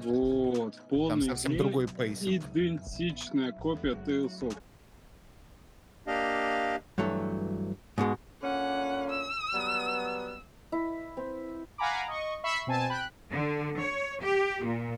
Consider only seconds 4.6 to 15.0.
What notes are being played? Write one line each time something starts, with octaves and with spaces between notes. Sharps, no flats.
A#3 D4 G4 D#5 F5
G2 E3 F#3 A3
G#2 B2 G#3
A#2 D3 C#4 F#5
E6
F#3 G3 B3
E4
C4
F5 F#5 G#5 A#5 B5 D6
D#5 C#6
E5 B5 C#6 E6 C7
B2 C4 G#5 A5
G5 B5 F#6
D3
C#5
G4
A#2